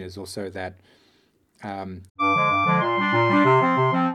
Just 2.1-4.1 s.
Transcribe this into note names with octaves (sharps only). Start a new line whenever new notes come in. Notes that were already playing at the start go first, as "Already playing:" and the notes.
G2 D6
D3 F3 G#3
G2
D3 F3 G#3
A#2 C6
G3 D4
A#2
G3 D4
C3
F3 C4
C3
F3 C4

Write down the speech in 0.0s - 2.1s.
is also that um,